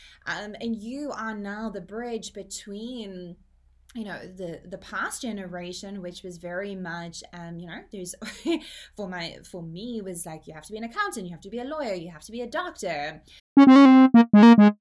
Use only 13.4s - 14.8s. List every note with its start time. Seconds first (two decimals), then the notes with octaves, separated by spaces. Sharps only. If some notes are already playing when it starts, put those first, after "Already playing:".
13.57 C#4
13.67 C4
13.76 C#4
13.85 C4
14.14 A#3
14.33 G#3
14.43 A#3
14.58 G#3